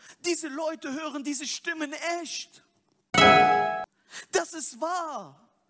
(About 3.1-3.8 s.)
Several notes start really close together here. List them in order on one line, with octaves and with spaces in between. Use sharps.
F#5 E5 G#5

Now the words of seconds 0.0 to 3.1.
diese Leute hören diese Stimmen echt.